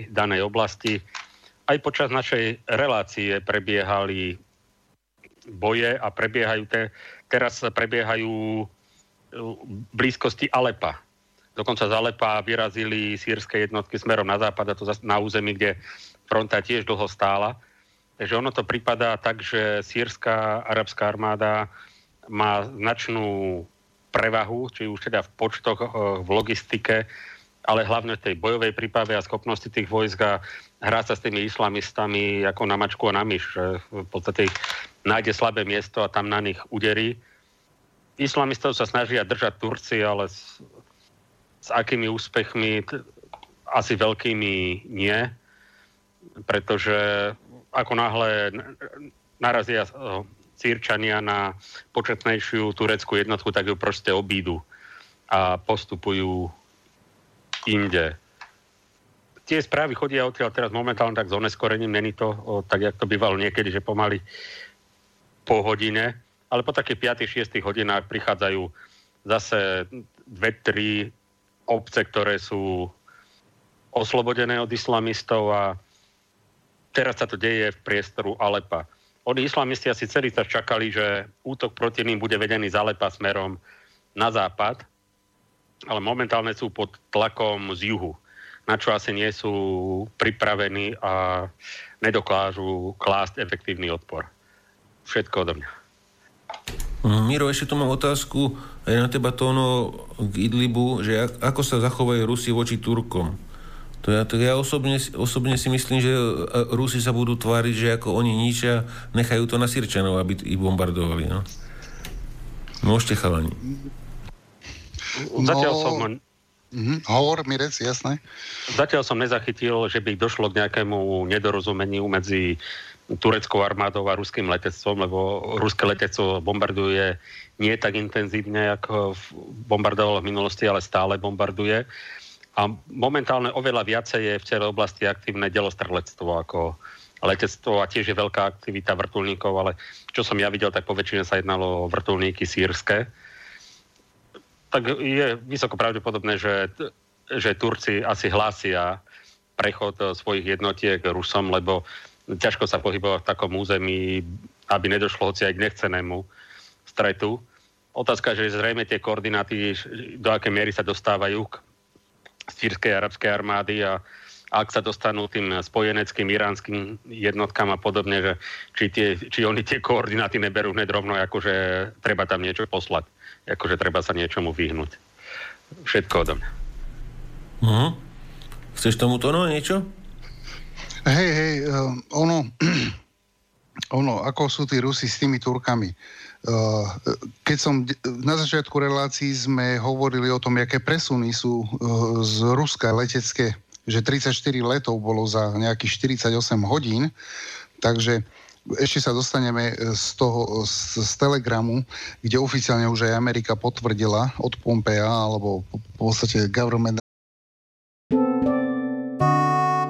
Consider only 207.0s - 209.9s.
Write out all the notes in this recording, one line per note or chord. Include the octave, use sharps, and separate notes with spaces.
B3 C4 A4
C4 D5
D3 F#4 D#5